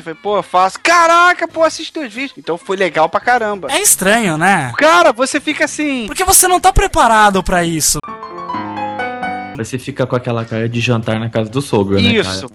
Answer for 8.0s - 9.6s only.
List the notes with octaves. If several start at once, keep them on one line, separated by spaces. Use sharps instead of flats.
D6
A3 C#6
C6
F3
C#6
B5
G#2 C6
A5
C4 G#5
B3 F#5
G2 F#5